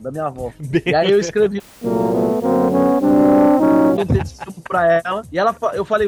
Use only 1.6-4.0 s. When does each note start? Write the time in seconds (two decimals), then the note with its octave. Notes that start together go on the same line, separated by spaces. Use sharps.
1.83 C2 A#2 F#3 A3 A#3
2.12 A3 B3
2.41 F#2 D3 F#3 A3 A#3 C4
2.71 B3 C#4
3.00 C#2 B2 G3 C4 D4
3.58 C2 A#2 F#3 C#4 D#4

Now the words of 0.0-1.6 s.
da minha avó. E aí eu escrevi